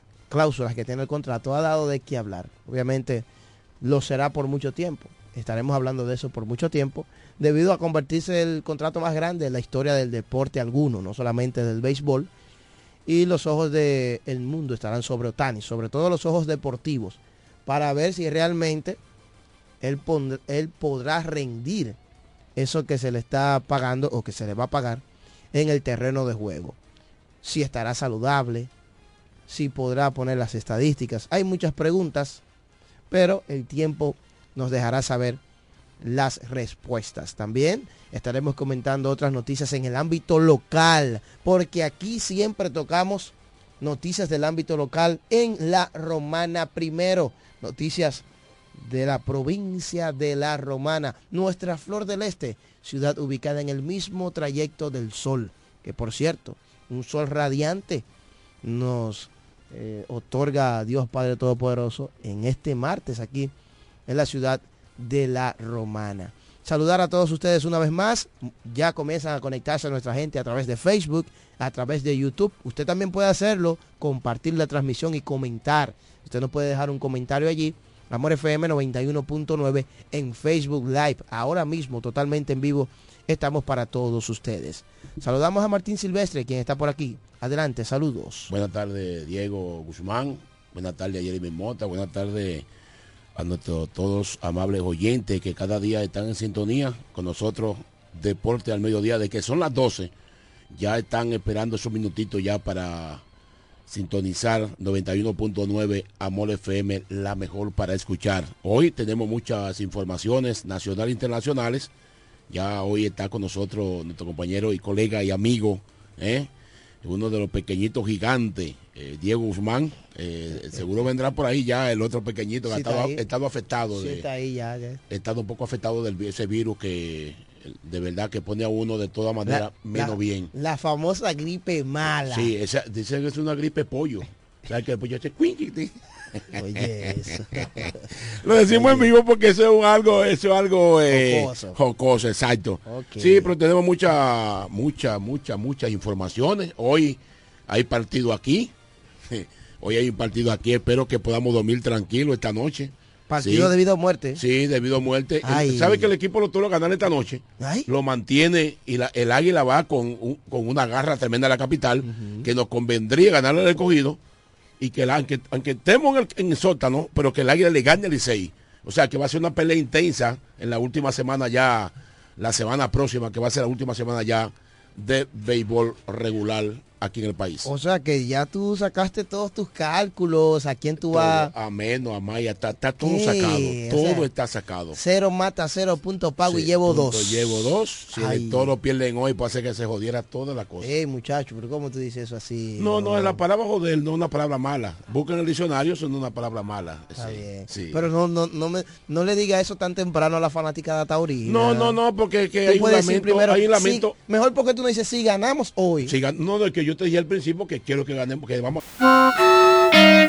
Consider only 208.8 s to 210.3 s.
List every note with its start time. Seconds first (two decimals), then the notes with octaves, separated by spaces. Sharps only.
209.01 C4 F#5 F6
209.38 F#4 E5 A5 E6
209.94 G3 D#4 F5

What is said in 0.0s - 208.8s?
cláusulas que tiene el contrato, ha dado de qué hablar. Obviamente lo será por mucho tiempo. Estaremos hablando de eso por mucho tiempo, debido a convertirse el contrato más grande en la historia del deporte alguno, no solamente del béisbol. Y los ojos del mundo estarán sobre Otani, sobre todo los ojos deportivos, para ver si realmente él, él podrá rendir eso que se le está pagando o que se le va a pagar en el terreno de juego. Si estará saludable, si podrá poner las estadísticas. Hay muchas preguntas, pero el tiempo nos dejará saber las respuestas. También estaremos comentando otras noticias en el ámbito local, porque aquí siempre tocamos noticias del ámbito local en la Romana primero, noticias de la provincia de la Romana, nuestra Flor del Este, ciudad ubicada en el mismo trayecto del sol, que por cierto, un sol radiante nos eh, otorga a Dios Padre Todopoderoso en este martes aquí en la ciudad la Romana. Saludar a todos ustedes una vez más. Ya comienzan a conectarse a nuestra gente a través de Facebook, a través de YouTube. Usted también puede hacerlo, compartir la transmisión y comentar. Usted nos puede dejar un comentario allí. Amor FM 91.9 en Facebook Live. Ahora mismo, totalmente en vivo, estamos para todos ustedes. Saludamos a Martín Silvestre, quien está por aquí. Adelante, saludos. Buenas tardes, Diego Guzmán. Buenas tardes Jeremy Mota. Buenas tardes a nuestros todos amables oyentes que cada día están en sintonía con nosotros, Deporte al Mediodía, de que son las 12, ya están esperando esos minutitos ya para sintonizar 91.9 Amor FM, la mejor para escuchar. Hoy tenemos muchas informaciones nacionales e internacionales. Ya hoy está con nosotros nuestro compañero y colega y amigo, ¿eh? Uno de los pequeñitos gigantes, eh, Diego Guzmán. Eh, seguro vendrá por ahí ya el otro pequeñito que ha estado, afectado. Sí, está ahí ya, estado un poco afectado de ese virus que de verdad que pone a uno de toda manera menos bien. La famosa gripe mala. Sí, esa, dicen que es una gripe pollo. O sea, que después yo Oye, eso. Lo decimos en vivo porque eso es algo, eso es algo eh, jocoso. exacto. Sí, pero tenemos muchas, muchas, muchas, muchas informaciones. Hoy hay partido aquí. Hoy hay un partido aquí. Espero que podamos dormir tranquilo esta noche. Partido debido a muerte. Sí, debido a muerte. ¿Sabe que el equipo lo tuvo ganar esta noche? Lo mantiene y la, el águila va con, con una garra tremenda a la capital, que nos convendría ganar el recogido y que aunque, estemos en el, el, sótano, pero que el águila le gane al Licey. O sea que va a ser una pelea intensa en la última semana ya, la semana próxima, que va a ser la última semana ya de béisbol regular aquí en el país. O sea que ya tú sacaste todos tus cálculos, a quién tú vas. A menos, a Maya, está, todo sacado. Todo está sacado. Cero mata, cero punto pago y llevo dos. Llevo dos. Si el toro pierden hoy, puede ser que se jodiera toda la cosa. Eh, muchacho, pero ¿cómo tú dices eso así? No, no, es la palabra joder, no es una palabra mala. Busquen el diccionario, eso no es una palabra mala. sí, Pero no, no, no, me, no le diga eso tan temprano a la fanática de Taurina. No, no, no, porque que hay, un lamento, primero, hay un lamento. mejor porque tú me dices, si ganamos hoy. Si, no, no, que yo te dije al principio que quiero que ganemos, que vamos